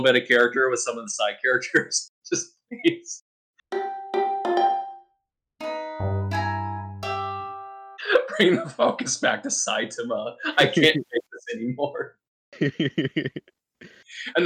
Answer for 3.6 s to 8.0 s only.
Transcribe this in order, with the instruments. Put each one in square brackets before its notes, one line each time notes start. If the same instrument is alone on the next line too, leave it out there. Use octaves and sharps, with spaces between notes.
[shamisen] G4
G4
F4
G5
[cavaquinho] D#4 B4
[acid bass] G2
[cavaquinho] E4 G#5 A#5
G4 E5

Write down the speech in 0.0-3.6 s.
bit of character with some of the side characters. Just please